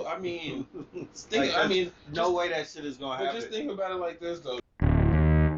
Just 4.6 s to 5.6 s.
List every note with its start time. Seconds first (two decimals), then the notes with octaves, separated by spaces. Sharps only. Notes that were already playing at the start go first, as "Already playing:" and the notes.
4.82 D1
5.13 D#2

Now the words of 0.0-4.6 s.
I mean, Like. I mean, no just- way that shit is gonna happen. But just think about it like this, though.